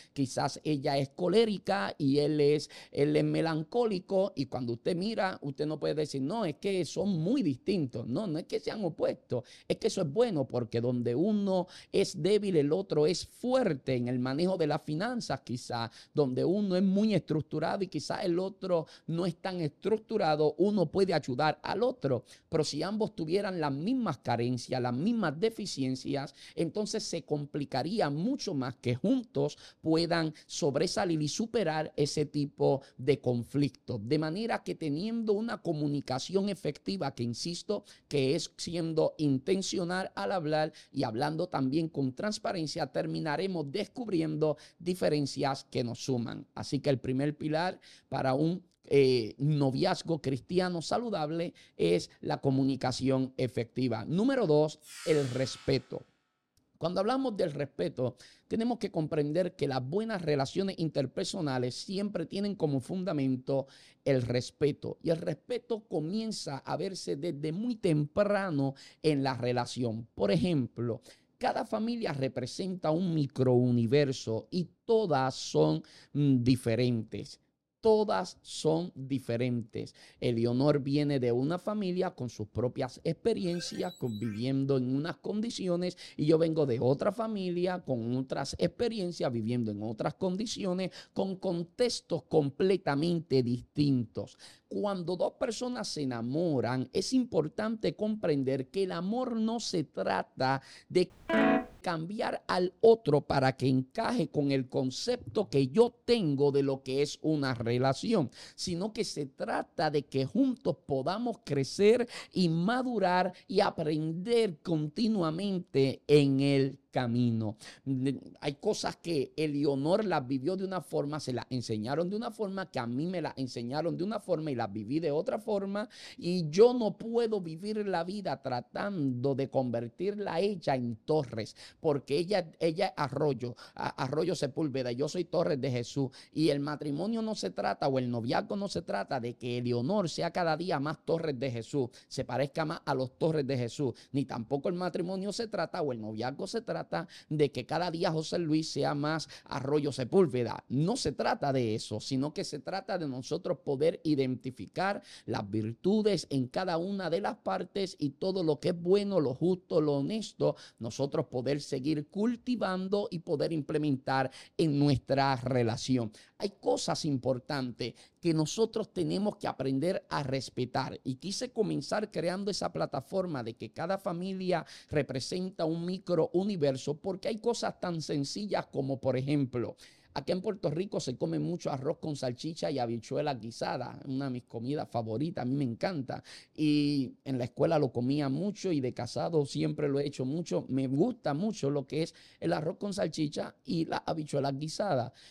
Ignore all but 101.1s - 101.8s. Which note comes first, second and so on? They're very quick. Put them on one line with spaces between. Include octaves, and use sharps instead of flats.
E4 A3 C#4 B3